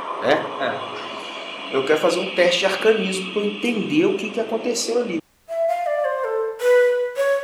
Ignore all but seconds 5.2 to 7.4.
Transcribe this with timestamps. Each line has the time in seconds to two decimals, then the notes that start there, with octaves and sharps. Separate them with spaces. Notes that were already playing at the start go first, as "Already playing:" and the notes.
5.49 E5
5.68 F5
5.86 D5
6.05 C5
6.24 A4
6.61 B4
7.17 C#5